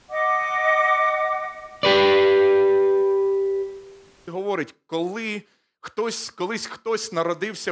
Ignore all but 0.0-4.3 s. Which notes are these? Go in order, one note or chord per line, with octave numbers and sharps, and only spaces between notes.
D#5 F#5 D6
G4 B4 D5